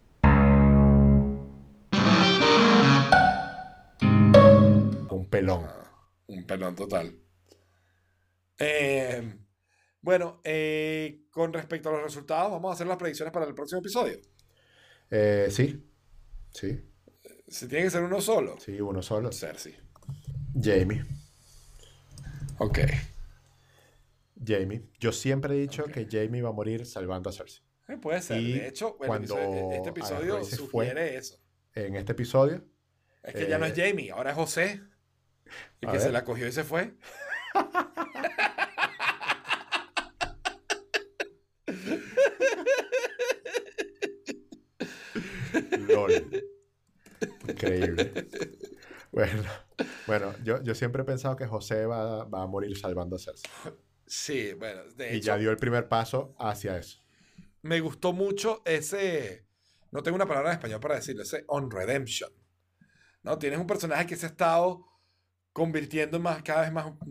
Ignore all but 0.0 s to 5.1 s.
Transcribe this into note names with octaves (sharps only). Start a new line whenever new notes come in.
C#2
A2 G3
F#2 E4
G4
D4 A#4
G#3 A#3
C#3
F#5
D2 G#2 C3
C#5